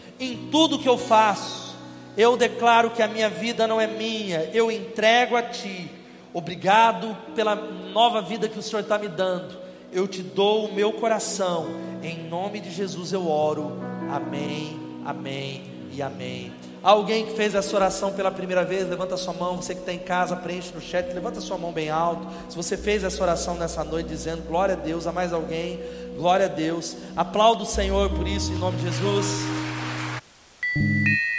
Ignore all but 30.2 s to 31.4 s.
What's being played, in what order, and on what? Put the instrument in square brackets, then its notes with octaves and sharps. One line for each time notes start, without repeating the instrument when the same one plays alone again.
[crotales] B6
[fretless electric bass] G#2 D3
[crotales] A#6 D#7 E7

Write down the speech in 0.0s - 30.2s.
Em tudo que eu faço, eu declaro que a minha vida não é minha, eu entrego a Ti. Obrigado pela nova vida que o Senhor está me dando. Eu te dou o meu coração. Em nome de Jesus eu oro. Amém, amém e amém. Alguém que fez essa oração pela primeira vez, levanta sua mão. Você que está em casa, preenche no chat, levanta sua mão bem alto. Se você fez essa oração nessa noite, dizendo glória a Deus, a mais alguém, glória a Deus. Aplaudo o Senhor por isso, em nome de Jesus.